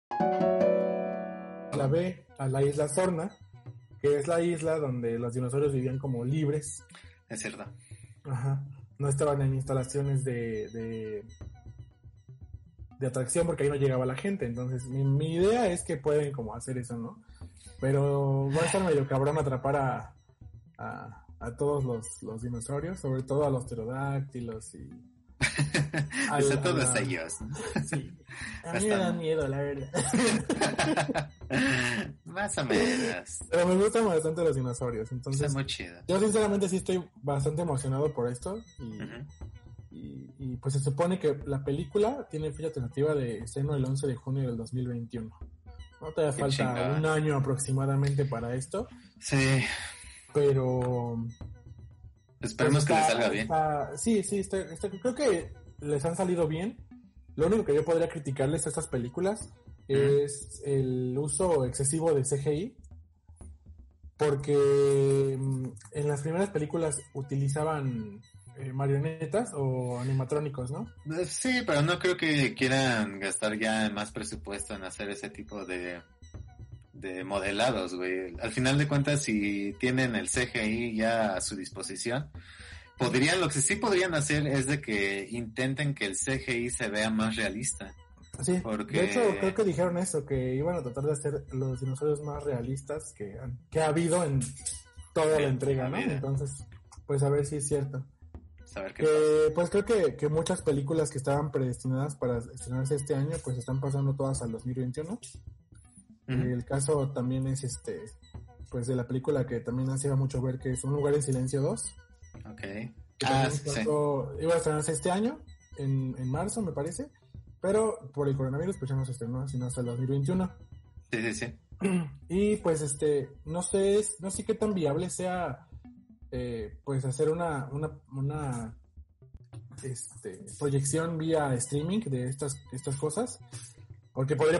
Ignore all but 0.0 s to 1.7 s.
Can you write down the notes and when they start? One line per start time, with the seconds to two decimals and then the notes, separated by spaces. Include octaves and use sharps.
0.11 G#5
0.20 F#3 D5 F#5
0.40 F#3 C#5 E5
0.61 F#3 B4 D5